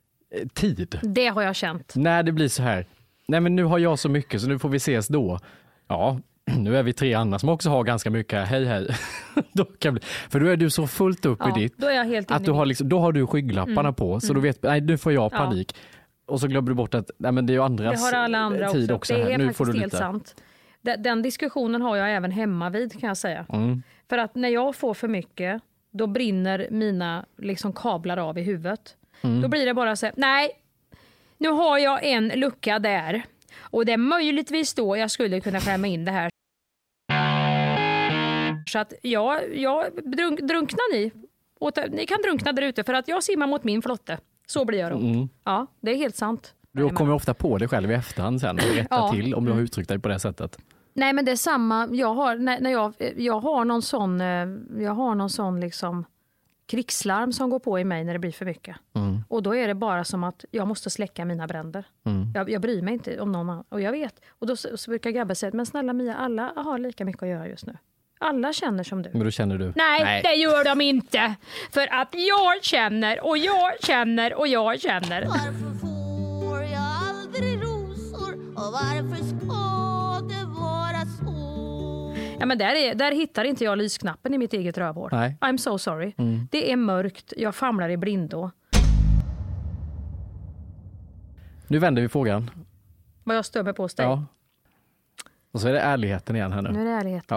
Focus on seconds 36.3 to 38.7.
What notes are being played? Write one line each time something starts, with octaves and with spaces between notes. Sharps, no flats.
D2
D#3 G#4
D#3 A#3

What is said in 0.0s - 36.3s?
eh, tid. Det har jag känt. När det blir så här, nej men nu har jag så mycket så nu får vi ses då. Ja, nu är vi tre andra som också har ganska mycket, hej hej. då kan bli, för då är du så fullt upp ja, i ditt, då är jag helt att du har liksom, då har du skygglapparna mm. på, så mm. då vet nej nu får jag panik. Ja. Och så glömmer du bort att nej, men det är ju andras det har alla andra tid också. också. Det är här. Nu faktiskt får du helt lite. sant. Den, den, diskussionen har jag även hemma vid kan jag säga. Mm. För att när jag får för mycket då brinner mina liksom, kablar av i huvudet. Mm. Då blir det bara så här, nej, nu har jag en lucka där. Och det är möjligtvis då jag skulle kunna klämma in det här.